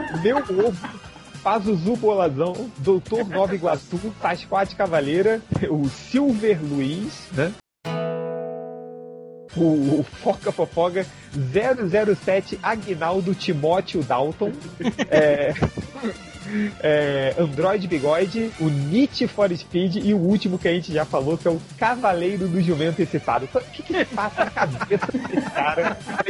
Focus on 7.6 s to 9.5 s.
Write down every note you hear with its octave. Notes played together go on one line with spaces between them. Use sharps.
E3 A3 B3